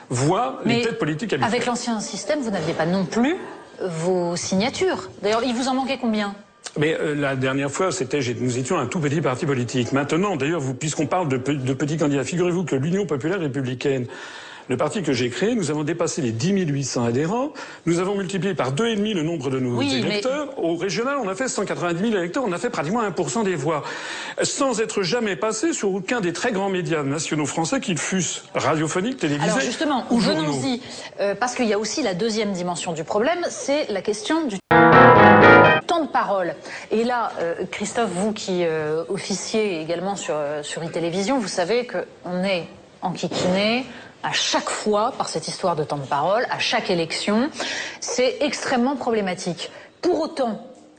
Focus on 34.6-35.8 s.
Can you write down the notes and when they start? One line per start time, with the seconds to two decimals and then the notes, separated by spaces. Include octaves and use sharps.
34.71 E3 A#3
34.92 B2 E3 A#3 C4 E4
35.16 G#2 E3 G3 G#3 F#4
35.41 A1 C#3 B3 D4 A#4
35.64 D#5 G5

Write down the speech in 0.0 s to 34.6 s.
voir les têtes politiques habituelles. Avec l'ancien système, vous n'aviez pas non plus vos signatures. D'ailleurs, il vous en manquait combien? Mais euh, la dernière fois, c'était nous étions un tout petit parti politique. Maintenant, d'ailleurs, puisqu'on parle de, de petits candidats, figurez-vous que l'Union populaire républicaine le parti que j'ai créé, nous avons dépassé les 10 800 adhérents. Nous avons multiplié par deux et demi le nombre de nos électeurs. Au régional, on a fait 190 000 électeurs. On a fait pratiquement 1% des voix. Sans être jamais passé sur aucun des très grands médias nationaux français, qu'ils fussent radiophoniques, télévisés Alors justement, venons-y. Euh, parce qu'il y a aussi la deuxième dimension du problème, c'est la question du